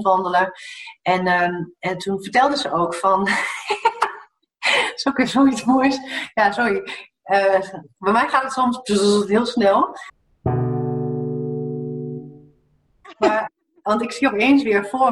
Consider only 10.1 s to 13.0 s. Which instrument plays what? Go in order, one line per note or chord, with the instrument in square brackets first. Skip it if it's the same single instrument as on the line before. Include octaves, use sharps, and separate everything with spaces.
[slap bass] B2 D3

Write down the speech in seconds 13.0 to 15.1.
Maar, want ik zie opeens weer voor